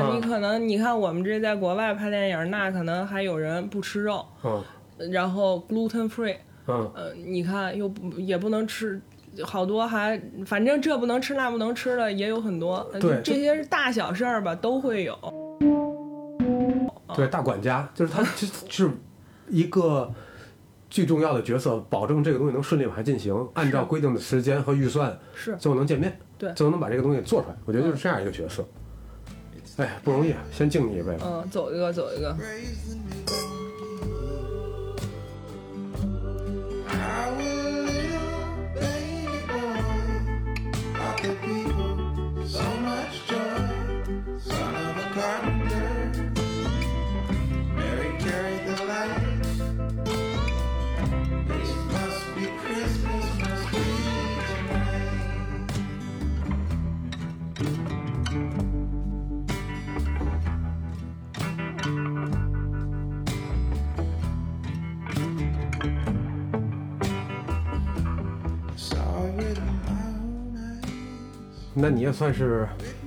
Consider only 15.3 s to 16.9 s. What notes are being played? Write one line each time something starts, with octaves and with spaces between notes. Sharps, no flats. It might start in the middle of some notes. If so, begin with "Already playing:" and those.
Already playing: D#4
D4
B3
C4
B3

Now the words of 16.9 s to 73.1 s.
啊对，大管家就是他，就是一个最重要的角色，保证这个东西能顺利往下进行，按照规定的时间和预算，是最后能见面，对最后能把这个东西做出来。我觉得就是这样一个角色。哎，不容易，啊，先敬你一杯吧。嗯，走一个走一个. I 那你也算是